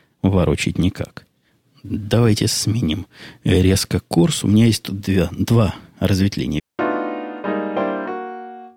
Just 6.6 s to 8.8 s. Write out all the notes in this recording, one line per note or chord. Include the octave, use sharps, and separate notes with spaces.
A3 B3 D4 D#4 F4 F#4
G3 G#3 A#3 D#4
G3 A#3 D4 E4 C5 G5
A#3 F#4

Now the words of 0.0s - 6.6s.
ворочить никак. Давайте сменим резко курс. У меня есть тут две, два разветвления.